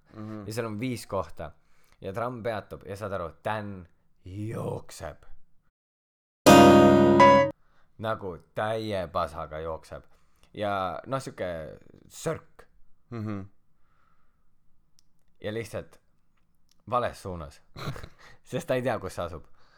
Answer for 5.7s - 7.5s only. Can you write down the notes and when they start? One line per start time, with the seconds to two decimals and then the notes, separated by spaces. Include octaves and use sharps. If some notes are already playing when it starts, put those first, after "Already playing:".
6.47 C#2 G2 D#4 F4 F5
7.20 C#5 B5